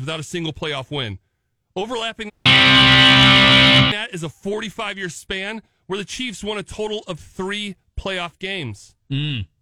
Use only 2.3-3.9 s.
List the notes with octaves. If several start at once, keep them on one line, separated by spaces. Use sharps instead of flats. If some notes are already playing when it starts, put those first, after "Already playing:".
C3 G3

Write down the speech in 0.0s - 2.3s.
without a single playoff win. Overlapping